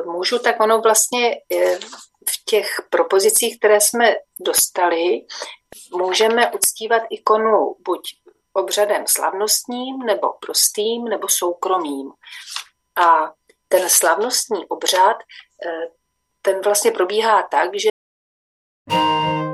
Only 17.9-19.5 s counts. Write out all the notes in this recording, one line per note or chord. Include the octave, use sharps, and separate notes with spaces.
D#3 C5 A#5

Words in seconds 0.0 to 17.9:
můžu, tak ono vlastně eh, v těch propozicích, které jsme dostali, můžeme uctívat ikonu buď obřadem slavnostním, nebo prostým, nebo soukromým. A ten slavnostní obřad, eh, ten vlastně probíhá tak, že